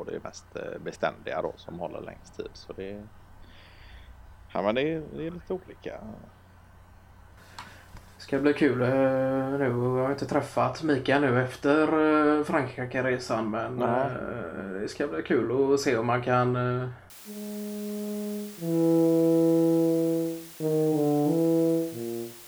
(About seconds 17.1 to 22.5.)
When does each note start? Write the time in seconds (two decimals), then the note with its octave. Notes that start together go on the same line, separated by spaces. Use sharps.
17.28 G#3
18.61 E3
20.61 D#3
20.94 D3
21.27 E3
21.94 A#2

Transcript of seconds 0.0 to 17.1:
Det mest eh, beständiga då som håller längst tid. Så det, ja, men det, är, det är lite olika. ska bli kul eh, nu. Jag har inte träffat Mikael nu efter eh, Frankrike-resan men eh, det ska bli kul att se om man kan eh,